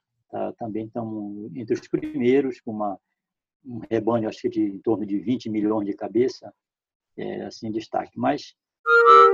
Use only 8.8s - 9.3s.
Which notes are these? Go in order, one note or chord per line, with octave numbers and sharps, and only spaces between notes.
A#4 D#6 F6
D#6
G4 D6 E6